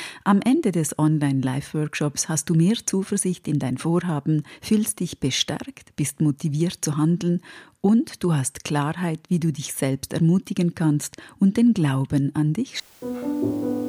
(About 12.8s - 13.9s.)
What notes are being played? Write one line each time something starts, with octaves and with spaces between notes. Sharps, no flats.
B3
D4
A2
B3